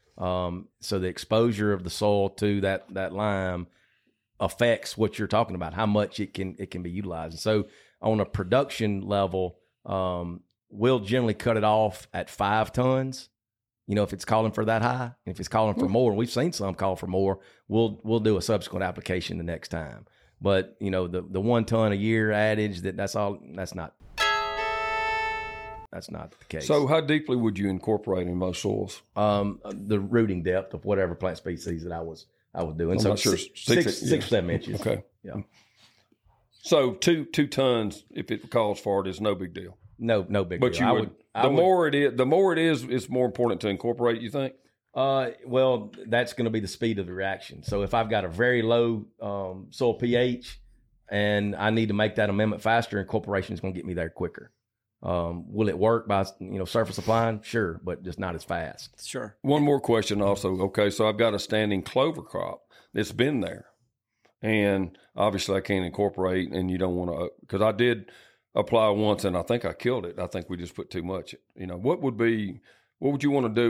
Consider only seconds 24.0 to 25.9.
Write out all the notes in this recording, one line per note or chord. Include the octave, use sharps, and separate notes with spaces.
G#4 C#5 E5 A5
A4